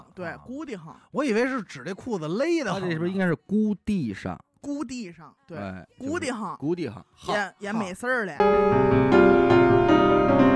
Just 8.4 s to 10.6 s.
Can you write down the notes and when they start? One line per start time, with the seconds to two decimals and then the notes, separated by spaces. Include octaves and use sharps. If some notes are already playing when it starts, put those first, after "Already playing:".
Already playing: G3 G#4
8.53 G3
8.72 C3
8.91 C3
9.12 G3 F4
9.31 G3
9.50 C3 F4
9.69 C3
9.88 G3 D#4
10.09 G3
10.28 C3 C#4
10.39 C4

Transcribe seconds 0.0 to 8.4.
对，啊咕滴哼，我以为是指这裤子勒的这是不是应该是咕地上？咕地上，对，哎咕滴哼咕地上，也也没事儿了。